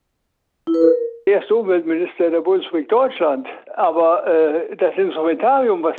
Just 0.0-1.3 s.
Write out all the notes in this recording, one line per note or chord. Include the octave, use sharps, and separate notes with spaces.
E4
B4
A#4